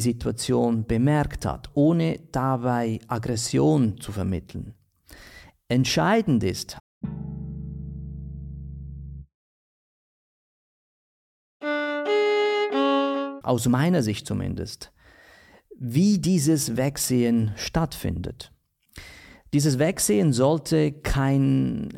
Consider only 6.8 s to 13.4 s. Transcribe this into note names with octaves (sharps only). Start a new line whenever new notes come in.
C#2 E3 G3 A3
D4
G#4
C#4